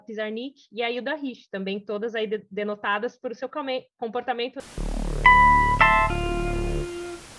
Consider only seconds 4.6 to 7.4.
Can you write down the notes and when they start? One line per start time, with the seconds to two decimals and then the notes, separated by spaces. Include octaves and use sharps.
4.78 D1
5.26 B5
5.81 E5 A5 C6
6.10 F4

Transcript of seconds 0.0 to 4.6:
Pizarnik e a Hilda Rich, também todas aí denotadas por seu comportamento